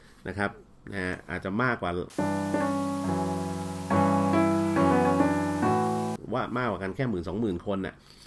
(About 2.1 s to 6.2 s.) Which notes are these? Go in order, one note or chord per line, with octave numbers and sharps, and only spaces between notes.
G2 E3 D4
D4
C#4
F#2 E3
G2 E3 C#4
E4
F#2 E3 C#4
B3
C#4
D4
A2 E3 F#4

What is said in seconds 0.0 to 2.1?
นะครับนะอาจจะมากกว่า